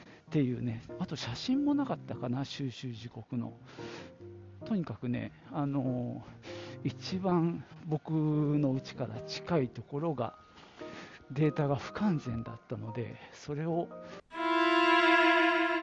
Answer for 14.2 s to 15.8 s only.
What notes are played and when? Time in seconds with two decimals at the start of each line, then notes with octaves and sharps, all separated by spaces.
14.36 E4 F4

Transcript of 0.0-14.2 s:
っていうねあと写真もなかったかな収集時刻のとにかくねあの一番僕の家から近いところがデータが不完全だったのでそれを